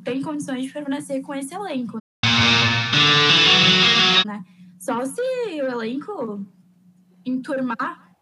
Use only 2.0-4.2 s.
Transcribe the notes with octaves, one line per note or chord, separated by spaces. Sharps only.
A#2
A#2
D3
E3
F#3
F#3
A#3
F#3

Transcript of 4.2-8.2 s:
né? Só se o elenco enturmar